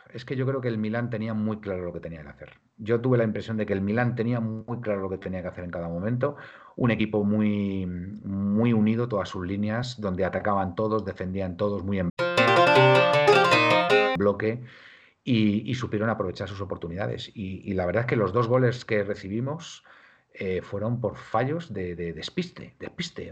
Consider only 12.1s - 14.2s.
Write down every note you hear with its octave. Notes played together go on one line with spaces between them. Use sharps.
F3
A#2 C4
G4
F3 F4
D4
C3
F3
D3
G#4
F3 G4
F4
A#2 D#4
F3
G#3 C4